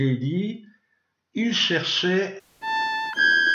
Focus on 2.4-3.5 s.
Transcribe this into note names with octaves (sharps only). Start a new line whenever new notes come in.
A5
G6 G#6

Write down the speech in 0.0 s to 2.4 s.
est dit, il cherchait